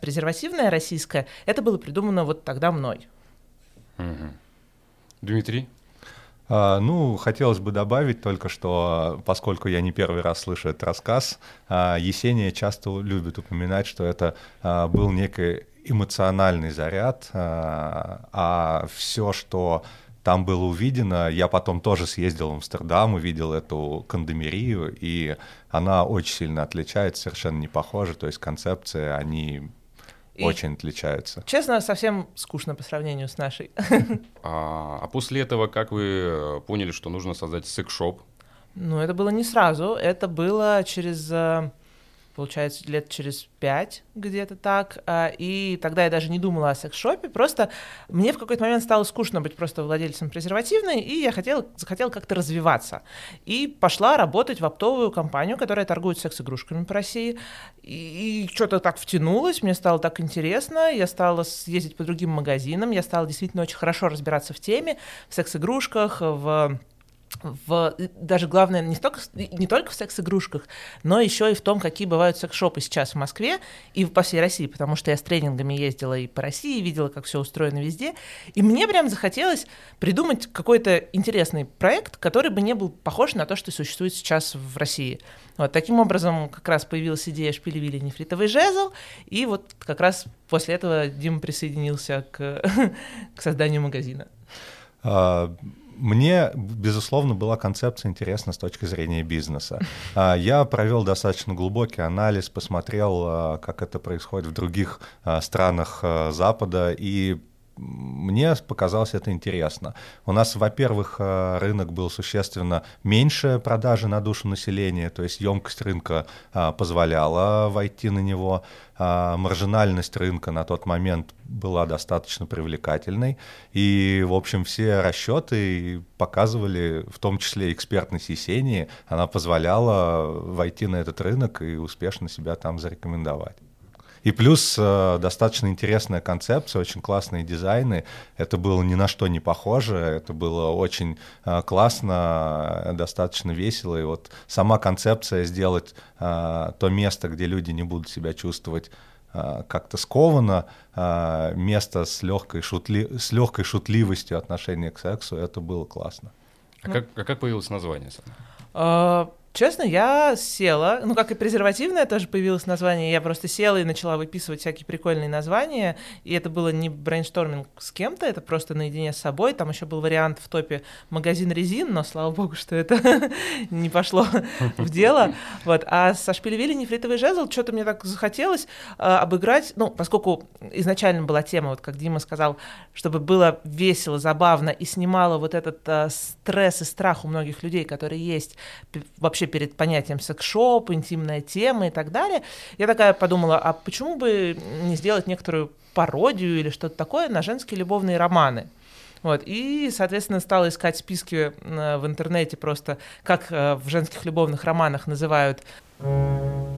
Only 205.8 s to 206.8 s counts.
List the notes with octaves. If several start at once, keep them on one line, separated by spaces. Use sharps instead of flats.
C2 C#3